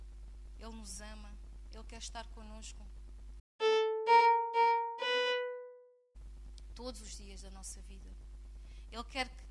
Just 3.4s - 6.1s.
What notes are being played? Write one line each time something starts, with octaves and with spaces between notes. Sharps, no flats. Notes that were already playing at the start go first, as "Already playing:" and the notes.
A4
A#4
A#4
B4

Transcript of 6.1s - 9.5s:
todos os dias da nossa vida. Ele quer